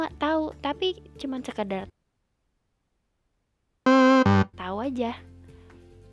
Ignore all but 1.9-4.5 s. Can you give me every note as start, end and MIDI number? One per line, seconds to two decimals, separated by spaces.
3.86 4.22 60
4.26 4.42 43